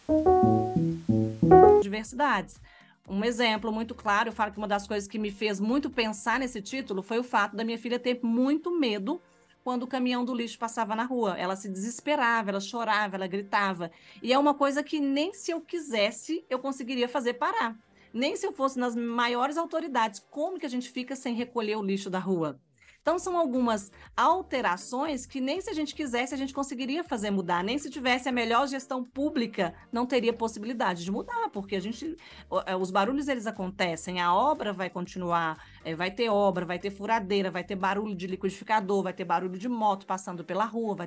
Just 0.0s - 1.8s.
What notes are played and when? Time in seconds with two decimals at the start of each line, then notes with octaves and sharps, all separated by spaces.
0.09 D#4
0.26 F#4
0.43 A2
0.76 E3
1.09 A2
1.42 E3
1.51 F#4
1.63 G#4